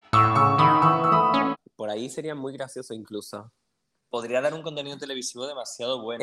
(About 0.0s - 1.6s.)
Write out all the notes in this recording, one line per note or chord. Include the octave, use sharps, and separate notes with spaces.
A2 C#6 E6
C#3 C#6 E6
D#3 B5 D#6
E3 C#6 E6
E6
A3 B5 D#6
C#4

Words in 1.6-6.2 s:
por ahí sería muy gracioso incluso. Podría dar un contenido televisivo demasiado bueno.